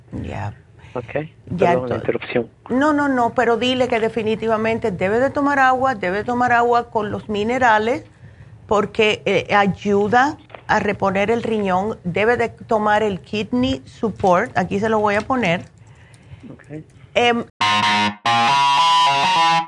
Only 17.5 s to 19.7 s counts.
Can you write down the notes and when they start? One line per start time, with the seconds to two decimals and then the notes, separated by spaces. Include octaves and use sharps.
17.61 G#2
17.83 G#2
18.26 A#2
18.47 C#3
18.77 E3
19.06 C#3
19.23 F#3
19.36 E3